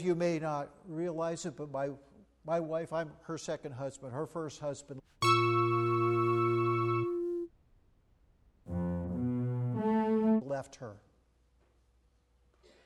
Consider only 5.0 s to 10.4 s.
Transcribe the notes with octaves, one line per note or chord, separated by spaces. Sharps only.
A#2 F4 C#6 E6
F2
B2
A3